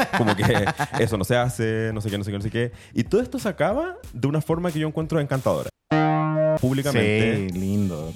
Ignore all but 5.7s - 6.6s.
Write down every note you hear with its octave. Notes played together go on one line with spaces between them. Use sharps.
D#3 F5
D#5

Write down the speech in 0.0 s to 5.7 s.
como que eso no se hace, no sé qué, no sé qué, no sé qué. Y todo esto se acaba de una forma que yo encuentro encantadora.